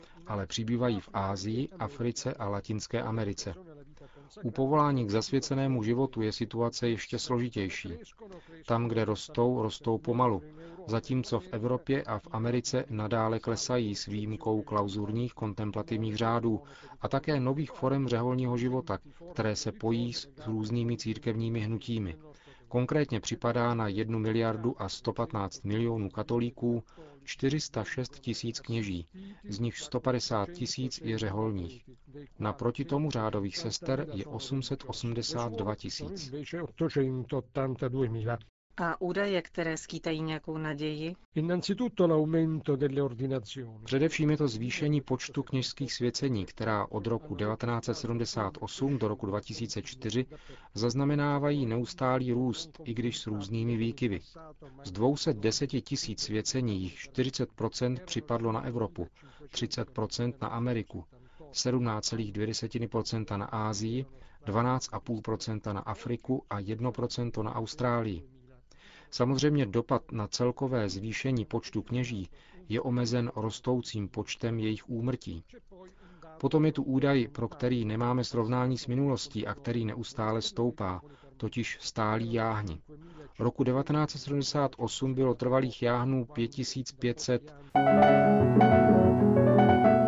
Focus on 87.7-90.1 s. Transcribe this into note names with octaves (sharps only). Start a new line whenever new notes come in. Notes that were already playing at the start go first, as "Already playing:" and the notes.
C#3 F#5
G#3 E5
D5
F#5
C#3 E5
G#3
B2
F#3 A3 F#5
B2 E5
F#3 A3
B2
G#3
B2 C#5
D5
G#3
F#5
B2 F#5
A3 E5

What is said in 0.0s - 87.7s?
ale přibývají v Ázii, Africe a Latinské Americe. U povolání k zasvěcenému životu je situace ještě složitější. Tam, kde rostou, rostou pomalu, zatímco v Evropě a v Americe nadále klesají s výjimkou klauzurních kontemplativních řádů a také nových forem řeholního života, které se pojí s různými církevními hnutími. Konkrétně připadá na 1 miliardu a 115 milionů katolíků 406 tisíc kněží, z nich 150 tisíc je řeholních. Naproti tomu řádových sester je 882 tisíc. A údaje, které skýtají nějakou naději? Především je to zvýšení počtu kněžských svěcení, která od roku 1978 do roku 2004 zaznamenávají neustálý růst, i když s různými výkyvy. Z 210 tisíc svěcení jich 40% připadlo na Evropu, 30% na Ameriku, 17,2% na Ázii, 12,5% na Afriku a 1% na Austrálii. Samozřejmě dopad na celkové zvýšení počtu kněží je omezen rostoucím počtem jejich úmrtí. Potom je tu údaj, pro který nemáme srovnání s minulostí a který neustále stoupá, totiž stálí jáhni. Roku 1978 bylo trvalých jáhnů 5500